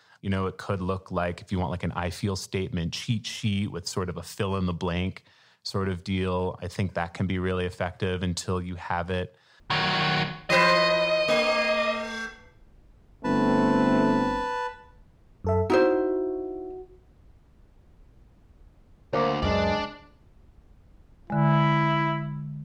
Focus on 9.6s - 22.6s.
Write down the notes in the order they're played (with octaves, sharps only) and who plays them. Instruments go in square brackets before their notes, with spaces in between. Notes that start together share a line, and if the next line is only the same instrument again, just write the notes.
[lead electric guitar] D#3 F#3
[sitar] E3 B4 C5 [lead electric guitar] D#5
[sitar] A3
[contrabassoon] G1 [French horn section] A3 C4 [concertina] B4 A5
[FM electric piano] F#2 A4 E5
[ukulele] D#4 E4 C5 [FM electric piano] F#4
[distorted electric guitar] D2 [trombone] A#3 [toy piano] C5 D6
[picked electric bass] C#2 F#2 [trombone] G#3 [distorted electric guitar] D4 D5
[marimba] D3 G#3 [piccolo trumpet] E4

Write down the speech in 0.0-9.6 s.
You know, it could look like if you want like an I feel statement cheat sheet with sort of a fill in the blank sort of deal. I think that can be really effective until you have it.